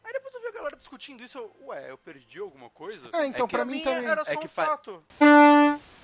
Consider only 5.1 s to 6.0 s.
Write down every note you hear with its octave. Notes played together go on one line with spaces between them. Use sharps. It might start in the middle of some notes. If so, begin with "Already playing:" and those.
D4